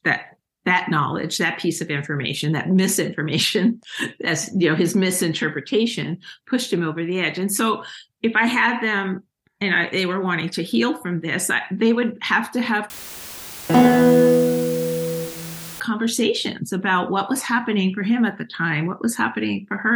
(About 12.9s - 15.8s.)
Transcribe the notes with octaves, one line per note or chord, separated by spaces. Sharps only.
E3 B3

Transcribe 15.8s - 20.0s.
conversations about what was happening for him at the time, what was happening for her